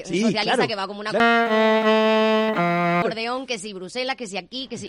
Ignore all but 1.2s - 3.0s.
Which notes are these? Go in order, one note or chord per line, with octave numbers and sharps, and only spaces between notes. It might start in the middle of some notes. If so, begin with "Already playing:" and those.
Already playing: A#3
A3
A3
F3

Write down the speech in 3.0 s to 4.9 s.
acordeón, que si Bruselas, que si aquí, que si...